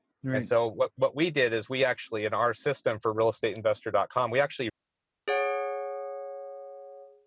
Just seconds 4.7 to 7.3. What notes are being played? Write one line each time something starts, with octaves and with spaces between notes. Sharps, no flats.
G#4 C#5 F#5